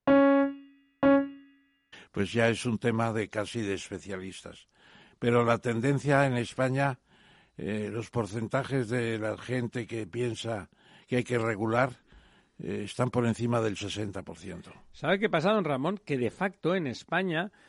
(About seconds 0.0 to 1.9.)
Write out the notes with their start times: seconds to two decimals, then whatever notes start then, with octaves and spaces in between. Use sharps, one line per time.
0.07 C#4
1.03 C#4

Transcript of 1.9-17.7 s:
pues ya es un tema de casi de especialistas. Pero la tendencia en España, eh, los porcentajes de la gente que piensa que hay que regular eh, están por encima del 60%. ¿Sabe qué pasa, don Ramón? Que de facto en España,